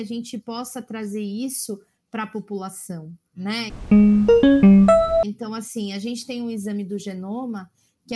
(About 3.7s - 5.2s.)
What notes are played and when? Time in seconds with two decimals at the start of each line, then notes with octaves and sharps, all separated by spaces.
3.91 G#3
4.28 A#4
4.43 C#4
4.63 G3
4.88 E5